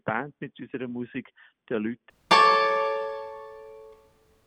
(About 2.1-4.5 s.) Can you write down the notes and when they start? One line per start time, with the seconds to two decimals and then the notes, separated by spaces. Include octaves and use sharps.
2.31 A4 C#5 A5 D6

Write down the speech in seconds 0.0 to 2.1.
Band, mit unserer Musik den Leuten